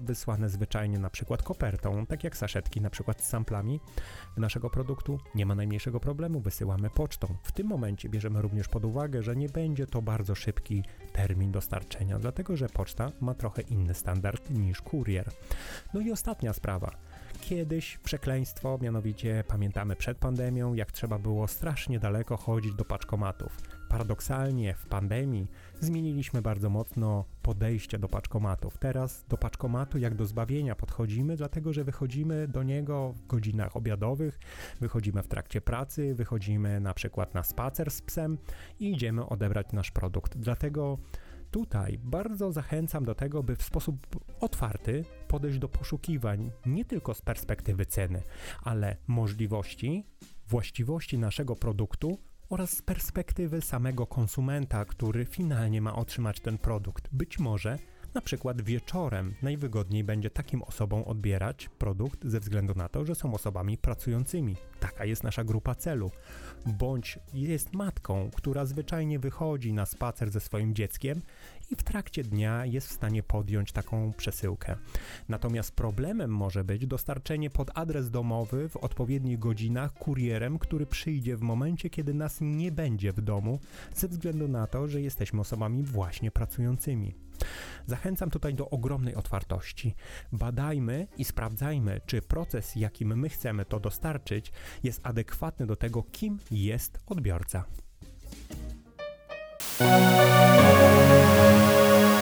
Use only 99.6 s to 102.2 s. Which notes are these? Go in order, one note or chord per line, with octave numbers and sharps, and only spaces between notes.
B2 F#3 F#5
D5
F#2 C#3 G#3 C#5
G#2 G#3